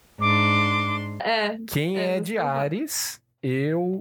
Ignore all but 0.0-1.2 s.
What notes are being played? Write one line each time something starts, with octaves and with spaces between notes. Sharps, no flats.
G#2 D4 C6 D6